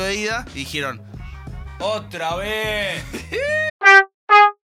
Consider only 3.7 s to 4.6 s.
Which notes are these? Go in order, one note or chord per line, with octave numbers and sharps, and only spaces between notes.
G4
G#4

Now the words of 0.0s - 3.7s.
de ida, y dijeron, ¡Otra vez!